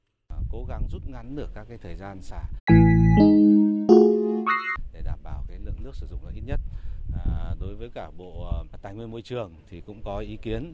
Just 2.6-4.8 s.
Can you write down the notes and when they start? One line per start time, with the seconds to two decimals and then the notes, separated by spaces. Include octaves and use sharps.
2.67 A1 A2 E3 G#5 B6
3.17 G#3 D#4
3.89 A3 F4 F#4 G#4
4.47 C#6 D#6 E6 F#6 A#6 C7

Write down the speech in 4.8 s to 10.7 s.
để đảm bảo cái lượng nước sử dụng là ít nhất. À, đối với cả bộ à, tài nguyên môi trường thì cũng có ý kiến